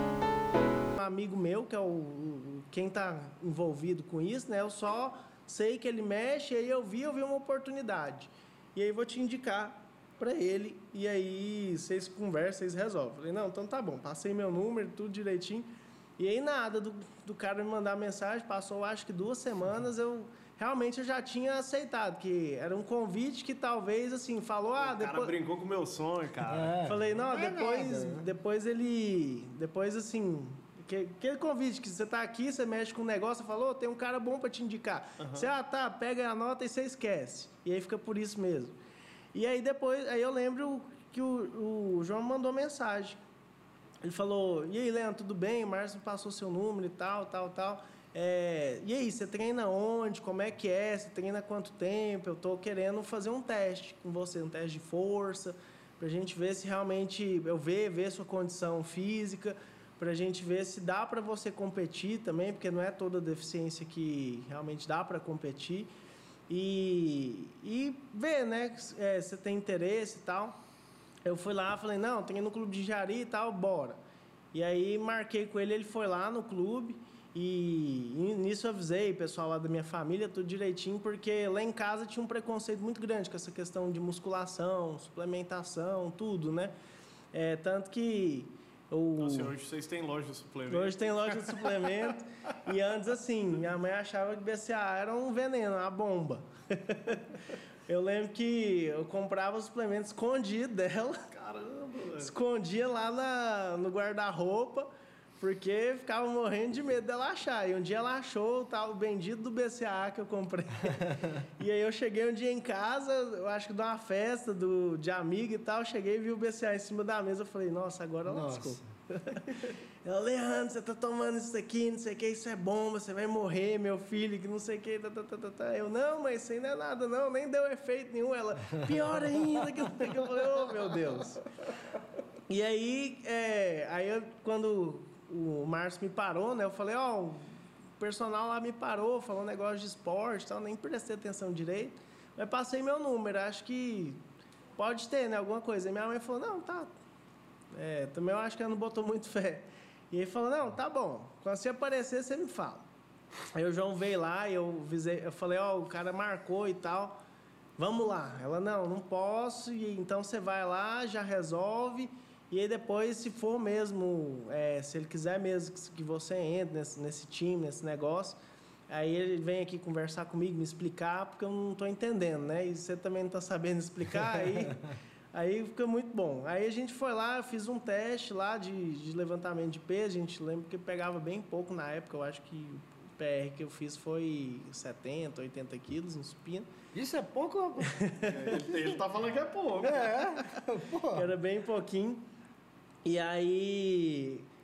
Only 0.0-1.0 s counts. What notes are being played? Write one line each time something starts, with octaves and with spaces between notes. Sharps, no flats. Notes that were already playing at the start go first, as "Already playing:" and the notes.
Already playing: C#3 G#3 D4
A4
B2 G#3 C#4 E4 B4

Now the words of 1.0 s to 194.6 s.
amigo meu, que é o, o quem está envolvido com isso, né? Eu só sei que ele mexe, e aí eu vi, eu vi uma oportunidade. E aí vou te indicar para ele, e aí vocês conversam, vocês resolvem. Falei, não, então tá bom, passei meu número, tudo direitinho. E aí nada do, do cara me mandar mensagem, passou acho que duas semanas, eu realmente eu já tinha aceitado, que era um convite que talvez assim, falou, ah, depois. O cara brincou com o meu sonho, cara. É. Falei, não, não é depois, é depois ele. Depois assim. que, aquele convite que você está aqui, você mexe com um negócio, você falou, oh, tem um cara bom para te indicar. Uhum. Você, ah, tá, pega a nota e você esquece. E aí fica por isso mesmo. E aí depois, aí eu lembro que o, o João mandou mensagem. Ele falou, e aí, Leandro, tudo bem? O Márcio passou seu número e tal, tal, tal. É, e aí, você treina onde? Como é que é? Você treina quanto tempo? Eu estou querendo fazer um teste com você, um teste de força, para a gente ver se realmente eu ver, ver sua condição física, para a gente ver se dá para você competir também, porque não é toda deficiência que realmente dá para competir. E, e ver, né, é, se tem interesse e tal. Eu fui lá, falei, não, tem no clube de Jari e tal, bora. E aí marquei com ele, ele foi lá no clube. E nisso eu avisei o pessoal lá da minha família, tudo direitinho, porque lá em casa tinha um preconceito muito grande com essa questão de musculação, suplementação, tudo, né? É, tanto que. O... Nossa, hoje vocês têm loja de suplemento. Hoje tem loja de suplemento. e antes, assim, minha mãe achava que BCA era um veneno, uma bomba. eu lembro que eu comprava os suplementos escondido dela. Caramba, velho. Escondia lá na, no guarda-roupa porque ficava morrendo de medo dela achar. E um dia ela achou tá, o bendito do BCA que eu comprei. e aí eu cheguei um dia em casa, eu acho que de uma festa do, de amigo e tal, cheguei e vi o BCA em cima da mesa. Eu falei, nossa, agora ela lascou. Ela, Leandro, você tá tomando isso aqui, não sei o que, isso é bomba, você vai morrer, meu filho, que não sei o que, tá, tá, tá, tá, tá. Eu, não, mas isso aí não é nada, não, nem deu efeito nenhum. Ela, pior ainda, que eu falei, oh, meu Deus. E aí, é, aí eu, quando o Márcio me parou, né? Eu falei, ó, oh, o personal lá me parou, falou um negócio de esporte tal, nem prestei atenção direito. Mas passei meu número, acho que pode ter, né? Alguma coisa. E minha mãe falou, não, tá. É, também eu acho que ela não botou muito fé. E ele falou, não, tá bom. Quando você aparecer, você me fala. Aí o João veio lá e eu, visei, eu falei, ó, oh, o cara marcou e tal. Vamos lá. Ela, não, não posso. E então você vai lá, já resolve. E aí depois, se for mesmo, é, se ele quiser mesmo que você entre nesse, nesse time, nesse negócio, aí ele vem aqui conversar comigo, me explicar, porque eu não estou entendendo, né? E você também não está sabendo explicar, aí, aí fica muito bom. Aí a gente foi lá, eu fiz um teste lá de, de levantamento de peso, a gente lembra que pegava bem pouco na época, eu acho que o PR que eu fiz foi 70, 80 quilos no supino. Isso é pouco? ele, ele tá falando que é pouco. É, pô. Era bem pouquinho. E aí.